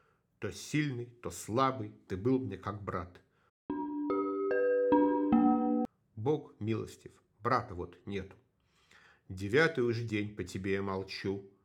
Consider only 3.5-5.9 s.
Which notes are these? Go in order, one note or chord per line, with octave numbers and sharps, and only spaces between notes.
D4
G4
B4
D4
A#3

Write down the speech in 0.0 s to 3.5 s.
То сильный, то слабый, ты был мне как брат.